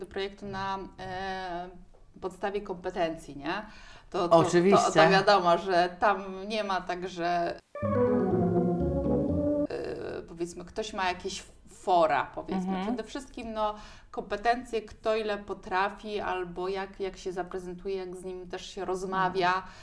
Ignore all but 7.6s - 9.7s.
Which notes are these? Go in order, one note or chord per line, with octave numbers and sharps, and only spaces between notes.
D5
G#2 C#5
B3 B4
G#3 B3 G#4
F#3 F#4
A2 F3 F4
F#3 B3
D2 C#4
D3 G#3 B3
F2 D4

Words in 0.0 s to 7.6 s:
do projektu na e, podstawie kompetencji, nie? To, to, Oczywiście. To, to wiadomo, że tam nie ma tak, że